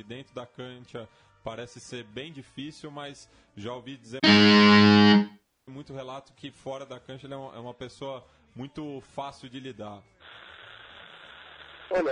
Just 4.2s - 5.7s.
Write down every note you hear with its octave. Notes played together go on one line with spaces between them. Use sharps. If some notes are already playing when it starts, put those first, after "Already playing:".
G#3 D#4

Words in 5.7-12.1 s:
muito relato que fora da cancha ele é uma, é pessoa muito fácil de lidar. Olha,